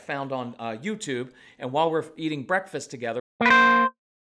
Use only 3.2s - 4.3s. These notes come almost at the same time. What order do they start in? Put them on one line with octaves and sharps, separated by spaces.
A#3 B4 C5